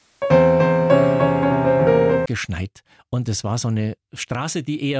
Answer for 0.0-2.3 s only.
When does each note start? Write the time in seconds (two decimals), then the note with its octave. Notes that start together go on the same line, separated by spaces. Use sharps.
0.22 C#5
0.30 E2 C4 C5
0.60 E2 C4 C5
0.90 C3 C#4 C#5
1.20 E2 C#4 C#5
1.43 C#4 C#5
1.50 C3
1.65 C4 C5
1.79 E2
1.87 A#3 A#4
2.09 C4 C5